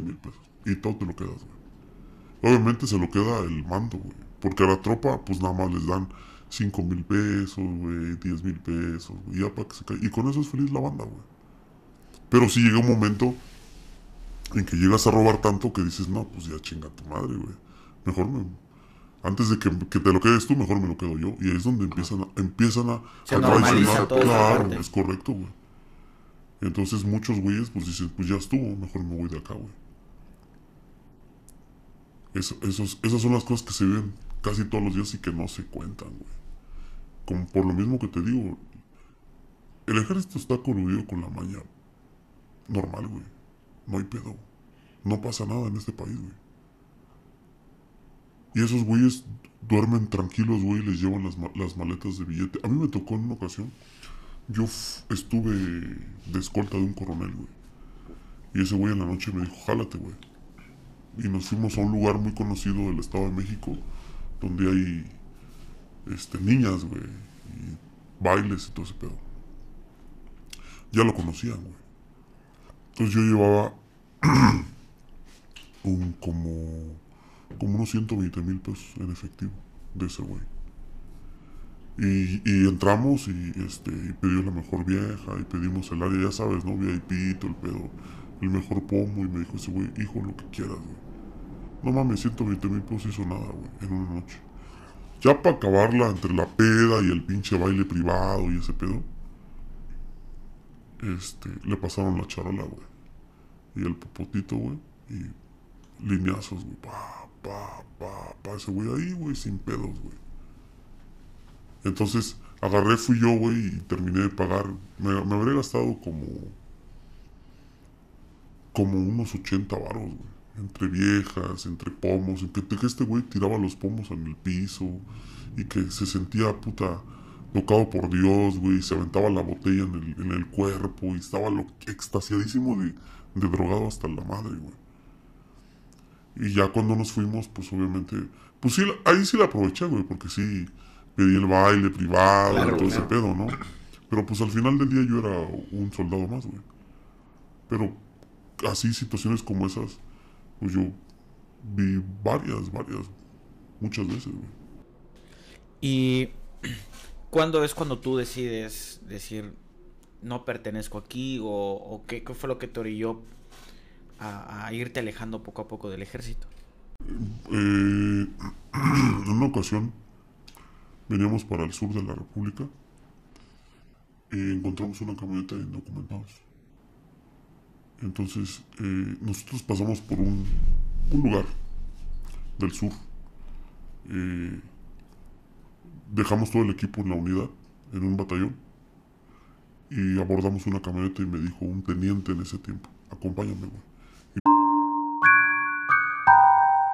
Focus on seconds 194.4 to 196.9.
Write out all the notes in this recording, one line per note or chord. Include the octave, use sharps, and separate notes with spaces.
D4 A#5 C6
C#6 F#6 G#6 D7
D6 D#6 F#6 G6 C#7
G5 A#5 B5 G6